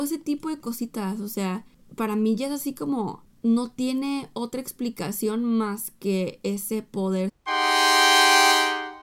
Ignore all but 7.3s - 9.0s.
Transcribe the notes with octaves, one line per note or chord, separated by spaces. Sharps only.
D#4 G4 G#4 F#5 G5 C6